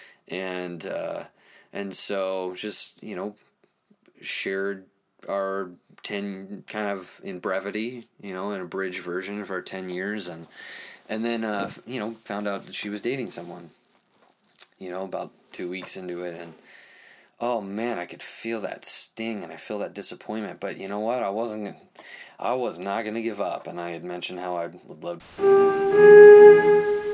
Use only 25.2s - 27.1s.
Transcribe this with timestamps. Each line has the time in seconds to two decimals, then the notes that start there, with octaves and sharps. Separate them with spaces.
25.40 G4
25.93 G#4